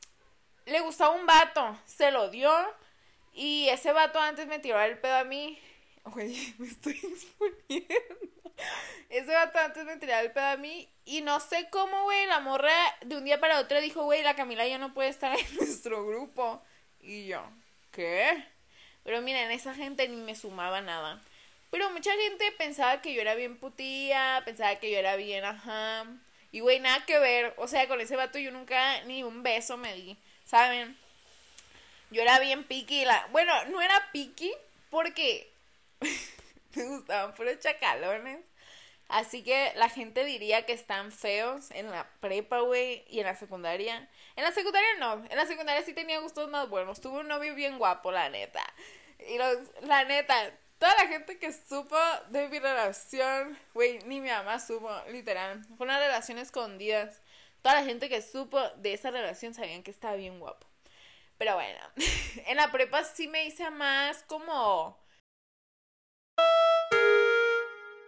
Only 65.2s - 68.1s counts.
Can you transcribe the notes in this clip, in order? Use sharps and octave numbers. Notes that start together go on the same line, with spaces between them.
E5
G#4 A#4